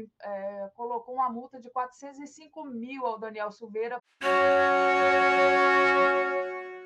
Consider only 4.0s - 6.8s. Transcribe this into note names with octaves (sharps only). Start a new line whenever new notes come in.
C#4 F#4 C#5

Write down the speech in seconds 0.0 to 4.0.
É, colocou uma multa de 405 mil ao Daniel Silveira